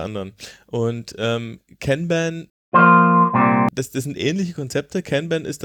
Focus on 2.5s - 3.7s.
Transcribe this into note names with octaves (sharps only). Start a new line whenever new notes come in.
F3 A#3 F4 C5
C2 A#2 G3 C4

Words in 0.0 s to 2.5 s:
anderen. Und ähm, Kanban,